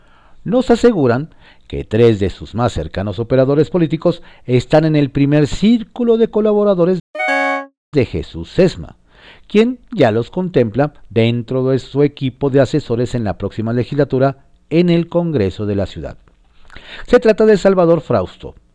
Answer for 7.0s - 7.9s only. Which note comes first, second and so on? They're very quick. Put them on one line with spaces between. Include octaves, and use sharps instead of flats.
D#5 F#5 C#4 C#5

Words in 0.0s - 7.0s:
Nos aseguran que tres de sus más cercanos operadores políticos están en el primer círculo de colaboradores